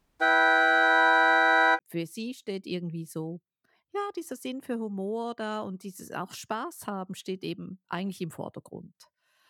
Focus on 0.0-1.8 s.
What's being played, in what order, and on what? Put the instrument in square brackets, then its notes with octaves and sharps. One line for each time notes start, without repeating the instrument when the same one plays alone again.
[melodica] E4 B4 G5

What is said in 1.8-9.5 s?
Für sie steht irgendwie so, ja, dieser Sinn für Humor da und dieses auch Spaß haben steht eben eigentlich im Vordergrund.